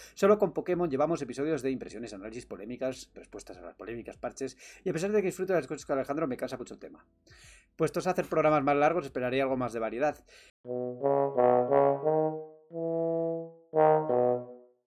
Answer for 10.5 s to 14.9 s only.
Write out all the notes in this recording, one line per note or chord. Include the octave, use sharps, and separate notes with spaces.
B2
C#3
B2
C#3
D#3
E3
D#3
B2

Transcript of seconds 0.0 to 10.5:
Solo con Pokémon llevamos episodios de impresiones, análisis, polémicas, respuestas a las polémicas, parches, y a pesar de que disfruto de las cosas con Alejandro, me cansa mucho el tema. Puestos a hacer programas más largos, esperaría algo más de variedad